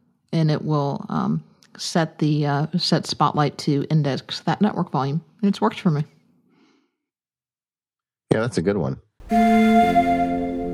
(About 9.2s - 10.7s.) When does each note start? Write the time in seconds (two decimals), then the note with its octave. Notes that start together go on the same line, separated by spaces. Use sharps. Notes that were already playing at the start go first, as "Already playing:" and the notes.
9.31 A3 F5
9.82 F2